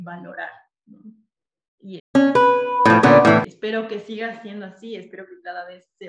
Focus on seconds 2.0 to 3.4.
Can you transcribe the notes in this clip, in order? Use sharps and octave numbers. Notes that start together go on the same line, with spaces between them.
C#4
B4
A2 F3
A#2 D3 B3 C#4
A2 E3